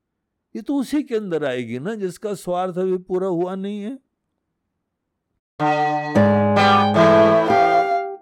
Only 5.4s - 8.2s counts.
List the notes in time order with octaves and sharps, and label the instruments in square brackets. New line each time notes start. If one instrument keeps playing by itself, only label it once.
[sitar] D3
[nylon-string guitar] G#2 G#3 D5
[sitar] G3 B3 [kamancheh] G5
[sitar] A2 E3 [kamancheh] A3 E4
[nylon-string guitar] G4 [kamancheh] F5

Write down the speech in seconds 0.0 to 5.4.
ये तो उसी के अंदर आएगी ना, जिसका स्वार्थ अभी पूरा हुआ नहीं है।